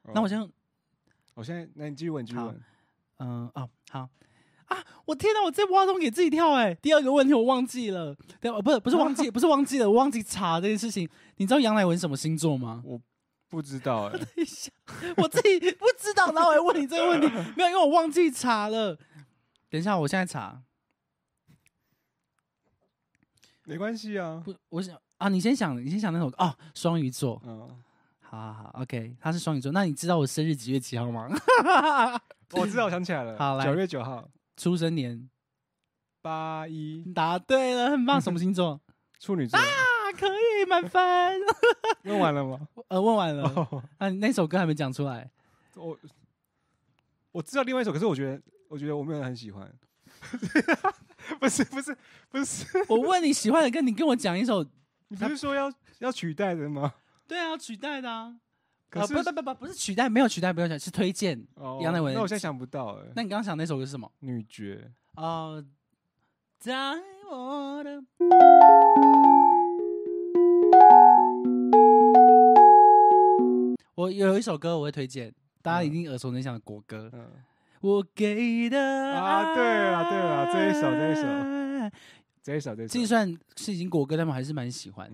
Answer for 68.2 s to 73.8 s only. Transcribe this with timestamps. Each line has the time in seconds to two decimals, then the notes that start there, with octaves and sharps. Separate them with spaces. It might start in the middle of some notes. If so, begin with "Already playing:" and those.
Already playing: F4
68.31 F#5
68.40 C#4 F5
68.61 A5
68.69 G#4
68.82 G#5
68.96 C#4
69.03 A5
69.14 A5
69.23 F4 G#5
69.52 F4
69.79 G#4
70.06 F4
70.35 F4
70.62 G#4
70.73 F#5
70.80 G#5
70.90 B3 A5
71.18 F#4
71.45 B3
71.73 A4 G#5
72.01 B3
72.15 F#5
72.28 A4
72.56 F#4 G#5
72.84 A4
73.11 F#4
73.39 B3